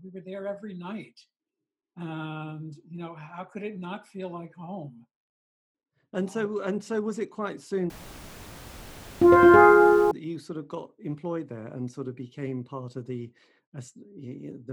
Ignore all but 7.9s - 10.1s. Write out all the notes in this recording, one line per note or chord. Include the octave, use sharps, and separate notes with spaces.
F4
C5
F4
G#4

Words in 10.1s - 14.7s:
that you sort of got employed there and sort of became part of the as the